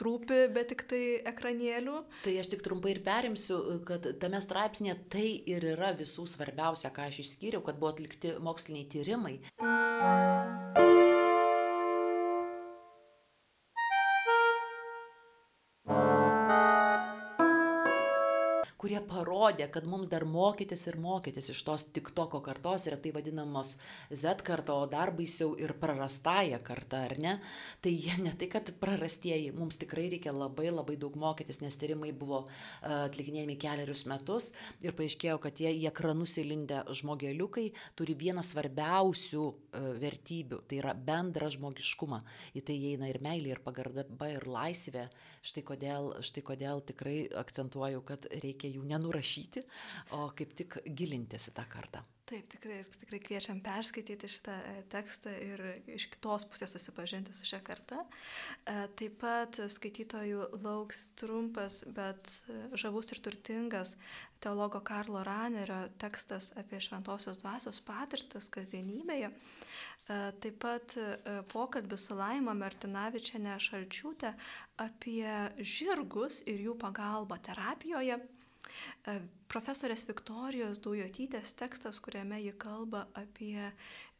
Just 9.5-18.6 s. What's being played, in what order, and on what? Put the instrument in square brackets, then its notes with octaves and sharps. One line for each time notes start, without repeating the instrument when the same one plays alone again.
[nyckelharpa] A#3 [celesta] A5 F#6
[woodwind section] F#3 [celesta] G#5
[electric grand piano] F4 A4 D5 F5
[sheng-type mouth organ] A#5
G5
A#4
[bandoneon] G#2 D3 [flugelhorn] A3
[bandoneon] G#4 D#5 F#5
[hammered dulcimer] E4
C#5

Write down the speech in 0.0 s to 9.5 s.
rūpi, bet tik tai ekranėlių. Tai aš tik trumpai ir perimsiu, kad tame straipsnėje tai ir yra visų svarbiausia, ką aš išskyriau, kad buvo atlikti moksliniai tyrimai,